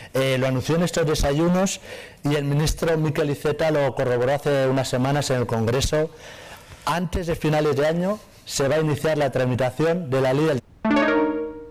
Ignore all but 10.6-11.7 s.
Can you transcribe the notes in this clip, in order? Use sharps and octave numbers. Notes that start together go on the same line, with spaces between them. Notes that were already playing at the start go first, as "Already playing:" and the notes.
A3
D4
C#5
D#4
A#4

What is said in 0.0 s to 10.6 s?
eh, lo anunció en estos desayunos y el ministro Miquel Iceta lo corroboró hace unas semanas en el Congreso. Antes de finales de año se va a iniciar la tramitación de la ley del